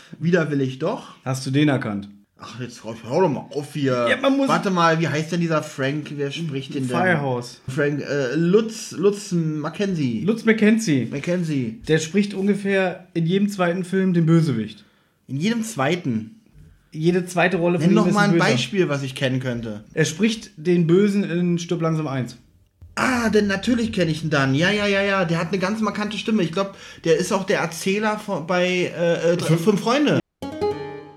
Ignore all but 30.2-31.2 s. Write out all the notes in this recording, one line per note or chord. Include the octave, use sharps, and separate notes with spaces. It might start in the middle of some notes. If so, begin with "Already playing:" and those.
C#4
D#4
G#4
D3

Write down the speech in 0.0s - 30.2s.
widerwillig doch. Hast du den erkannt? Ach, jetzt hau hau doch mal auf hier. Ja, Warte mal, wie heißt denn dieser Frank? Wer spricht den denn? Firehouse. Frank, äh, Lutz, Lutz Mackenzie. Lutz McKenzie. Mackenzie. Der spricht ungefähr in jedem zweiten Film den Bösewicht. In jedem zweiten. Jede zweite Rolle Nenn ihm doch mal ein Böser. Beispiel, was ich kennen könnte. Er spricht den Bösen in Stirb langsam 1. Ah, denn natürlich kenne ich ihn dann. Ja, ja, ja, ja. Der hat eine ganz markante Stimme. Ich glaube, der ist auch der Erzähler von, bei äh, äh, Fünf, Fünf Freunde.